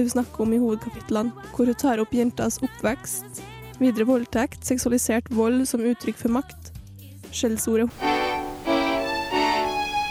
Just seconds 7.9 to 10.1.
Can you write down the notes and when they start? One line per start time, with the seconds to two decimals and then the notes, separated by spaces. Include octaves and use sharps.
8.00 B3 D4 F#4 A4 G5
8.66 A#3 C#4 E4 G4 G5
8.99 A5
9.32 A3 D4 F#4 A4 A#5
9.65 G#5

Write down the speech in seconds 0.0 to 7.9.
hun snakker om i hovedkapitlene, hvor hun tar opp jentas oppvekst, videre voldtekt, seksualisert vold som uttrykk for makt, skjellsordet